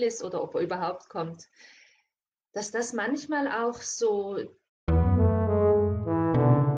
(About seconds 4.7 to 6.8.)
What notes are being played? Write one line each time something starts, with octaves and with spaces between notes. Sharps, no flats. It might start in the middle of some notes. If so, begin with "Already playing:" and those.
E2 B3
F#2
A3
G#3
E2
F#2
A2
G#2 E3
A2
B2 D3
C#3